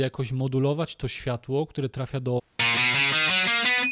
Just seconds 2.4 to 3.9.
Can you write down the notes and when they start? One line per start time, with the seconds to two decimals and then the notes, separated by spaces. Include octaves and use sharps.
2.60 A#2
2.78 B2
2.95 C#3
3.13 D#3
3.30 F#3
3.47 A#3
3.66 B3